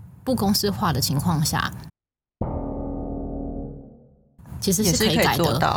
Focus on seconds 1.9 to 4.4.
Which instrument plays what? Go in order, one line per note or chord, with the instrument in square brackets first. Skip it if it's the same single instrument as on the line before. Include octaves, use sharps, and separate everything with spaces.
[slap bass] D#1 C#2 B2